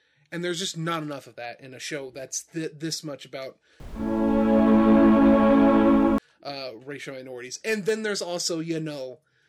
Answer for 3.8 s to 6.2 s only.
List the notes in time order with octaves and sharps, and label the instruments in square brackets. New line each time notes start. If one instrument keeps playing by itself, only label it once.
[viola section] A3 C#4 E4